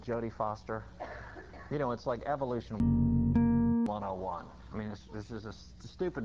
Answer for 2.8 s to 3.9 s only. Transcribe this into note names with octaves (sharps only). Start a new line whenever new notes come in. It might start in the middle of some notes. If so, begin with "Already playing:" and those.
Already playing: F1 F2 C#3 A#3
A#3